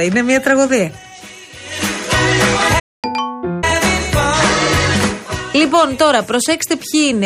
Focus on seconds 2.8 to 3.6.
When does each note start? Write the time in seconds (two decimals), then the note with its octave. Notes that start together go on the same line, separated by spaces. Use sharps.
3.04 B3 A5
3.15 A5 C#6
3.43 F3 F4